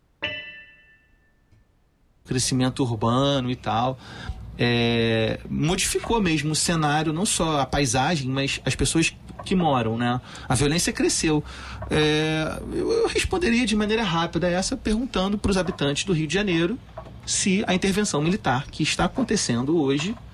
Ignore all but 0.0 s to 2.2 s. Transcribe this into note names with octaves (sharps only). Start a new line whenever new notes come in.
A6 B6 E7 F#7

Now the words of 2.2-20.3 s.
crescimento urbano e tal. É, modificou mesmo o cenário, não só a paisagem, mas as pessoas que moram, né? A violência cresceu. É, eu, eu responderia de maneira rápida essa perguntando para os habitantes do Rio de Janeiro se a intervenção militar que está acontecendo hoje,